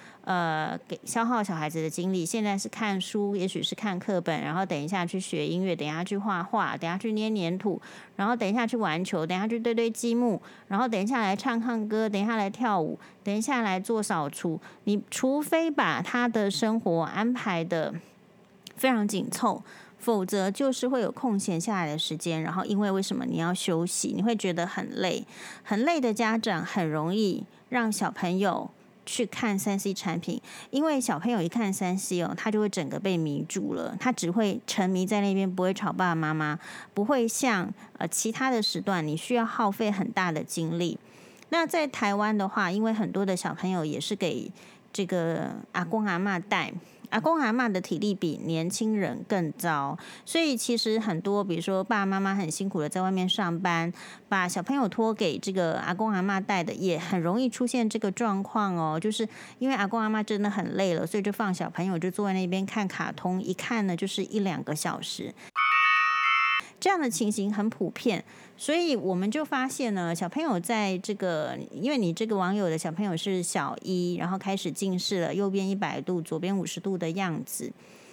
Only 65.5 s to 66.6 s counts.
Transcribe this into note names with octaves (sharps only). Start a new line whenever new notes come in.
C#6 D#6 E6 F#6 C#7 D7
A#6 C#7 D7 E7
A6 C#7 E7
D7
E6 C7
C#7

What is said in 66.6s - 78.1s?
这样的情形很普遍。所以我们就发现呢，小朋友在这个，因为你这个网友的小朋友是小一，然后开始近视了，右边一百度，左边五十度的样子。